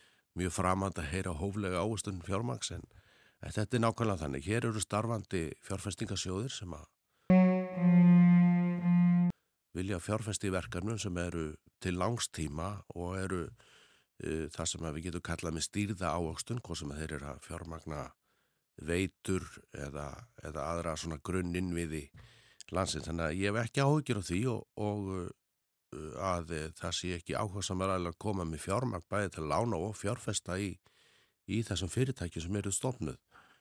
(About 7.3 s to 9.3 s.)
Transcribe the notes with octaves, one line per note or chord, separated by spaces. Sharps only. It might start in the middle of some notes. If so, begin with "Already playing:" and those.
Already playing: F#3
F3
F3